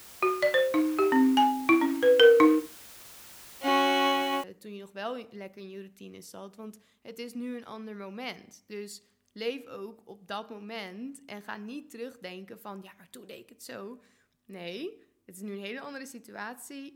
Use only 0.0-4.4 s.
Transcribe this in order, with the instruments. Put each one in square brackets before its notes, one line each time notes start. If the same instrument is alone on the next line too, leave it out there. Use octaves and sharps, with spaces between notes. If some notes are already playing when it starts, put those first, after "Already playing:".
[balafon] F#4
D5
C5
D#4
G4
C4
G#5
E4
C#4
B4
A#4
D#4
[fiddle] C#4 F#4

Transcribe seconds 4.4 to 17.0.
toen je nog wel lekker in je routine zat. Want het is nu een ander moment. Dus leef ook op dat moment. En ga niet terugdenken van ja, maar toen deed ik het zo. Nee, het is nu een hele andere situatie.